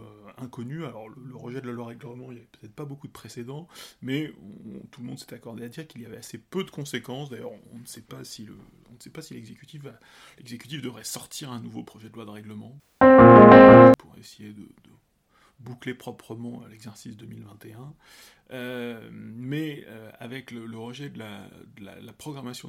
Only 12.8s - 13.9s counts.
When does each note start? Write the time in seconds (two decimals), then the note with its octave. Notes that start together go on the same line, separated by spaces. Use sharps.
13.01 C4
13.18 A#2
13.36 G#3
13.52 C4
13.68 A#2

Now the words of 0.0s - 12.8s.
euh, inconnu. Alors, le, rejet de la loi règlement, il n'y avait peut-être pas beaucoup de précédents, mais tout le monde s'est accordé à dire qu'il y avait assez peu de conséquences. D'ailleurs, on ne sait pas si le, si l'exécutif devrait sortir un nouveau projet de loi de règlement